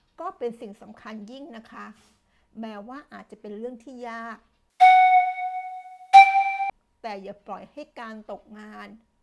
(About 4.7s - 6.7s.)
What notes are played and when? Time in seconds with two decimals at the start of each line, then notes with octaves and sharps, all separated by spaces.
4.81 F#5
6.14 G5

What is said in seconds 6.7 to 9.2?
แต่อย่าปล่อยให้การตกงาน